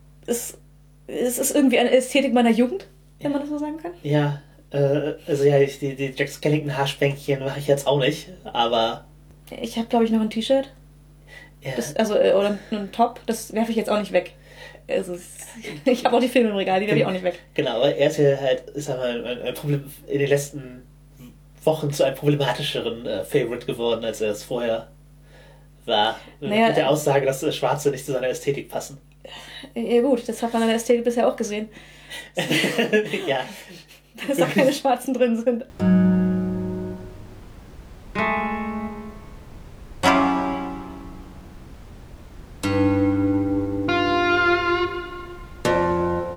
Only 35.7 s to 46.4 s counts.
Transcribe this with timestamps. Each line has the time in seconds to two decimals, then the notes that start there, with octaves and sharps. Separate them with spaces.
35.79 G#2 F#3
38.15 G#3 A3
40.03 F#3 C#4 E4 F4 G4
42.63 G2 D4 D#4 B4
43.89 F4
45.65 F2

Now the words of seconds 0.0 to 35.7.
es, es ist irgendwie eine Ästhetik meiner Jugend, wenn man das so sagen kann. ja, äh, also ja, ich, die, die Jack Skellington Haarspänkchen mache ich jetzt auch nicht, aber Ich habe, glaube ich, noch ein T-Shirt. ja, Das, also, äh, oder einen Top. Das werfe ich jetzt auch nicht weg. Also, ich habe auch die Filme im Regal, die werfe ich auch nicht weg. genau, aber er ist ja halt, ist ein, ein, ein Problem in den letzten Wochen zu einem problematischeren äh, Favorite geworden, als er es vorher war. Naja, mit der äh, Aussage, dass äh, Schwarze nicht zu seiner Ästhetik passen. Ja gut, das hat man an der Ästhetik bisher auch gesehen, ja, dass da keine Schwarzen drin sind.